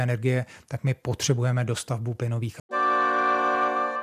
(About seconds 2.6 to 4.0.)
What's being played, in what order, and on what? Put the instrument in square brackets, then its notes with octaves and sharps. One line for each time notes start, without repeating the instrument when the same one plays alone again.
[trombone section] A#3 D4 F#4 [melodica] C5 D5 [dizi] D6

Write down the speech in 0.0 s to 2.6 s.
energie, tak my potřebujeme dostavbu plynových